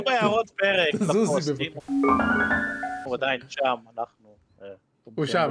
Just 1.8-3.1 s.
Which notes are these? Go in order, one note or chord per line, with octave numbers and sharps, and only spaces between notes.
C#4
G#4 D6
D5 F6
F#6
G#4 G#6
D5 A6
D5
F#5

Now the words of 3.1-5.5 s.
הוא עדיין שם, אנחנו... אה, הוא שם.